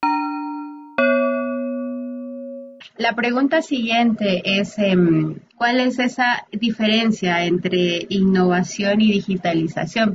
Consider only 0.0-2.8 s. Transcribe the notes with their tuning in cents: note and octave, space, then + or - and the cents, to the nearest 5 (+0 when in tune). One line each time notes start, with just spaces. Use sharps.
D4 +0 A#5 +0
B3 +0 C#5 -15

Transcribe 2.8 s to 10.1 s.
La pregunta siguiente es em, ¿cuál es esa diferencia entre innovación y digitalización?